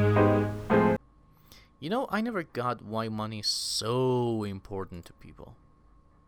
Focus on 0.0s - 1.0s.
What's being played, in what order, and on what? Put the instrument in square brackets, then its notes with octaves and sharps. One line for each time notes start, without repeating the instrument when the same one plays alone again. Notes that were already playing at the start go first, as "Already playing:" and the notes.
Already playing: [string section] G#2 G#3
[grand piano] B3 D#4 G4 C5 D#5
A2 F3 G#3 C4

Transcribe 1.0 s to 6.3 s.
you know, I never got why money is so important to people.